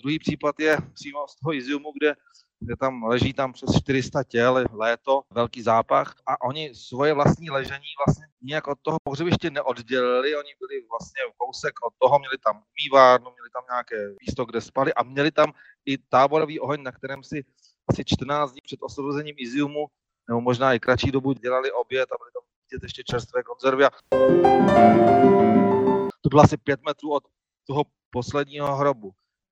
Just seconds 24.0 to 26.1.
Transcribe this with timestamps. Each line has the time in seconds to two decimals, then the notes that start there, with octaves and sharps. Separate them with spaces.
24.12 C3 C5
24.29 F3
24.44 C3 G5
24.60 G3
24.68 D5
24.76 A2 F5
24.92 F3
25.07 C3 F5
25.23 G3
25.39 A2
25.55 G3
25.71 C3 A5
25.87 G3 A5